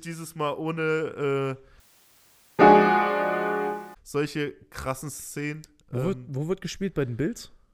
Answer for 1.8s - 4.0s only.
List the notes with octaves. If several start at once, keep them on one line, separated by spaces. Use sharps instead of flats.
F3 G#3 D4 F#4 G#4